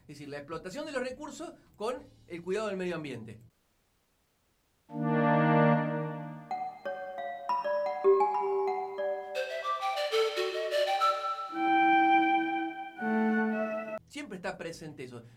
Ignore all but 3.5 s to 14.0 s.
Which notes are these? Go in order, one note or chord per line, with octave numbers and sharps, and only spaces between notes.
D#3 A#3 D4
F#5
C#5
F5
B5
D5
F#5
G4
G#5
B5
F#5
D5
C5
E5
D6
G5
D5
A4
F#4
D#5
D5
G5
E6
E4 G5
A3 F#5
E5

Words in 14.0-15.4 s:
Siempre está presente eso.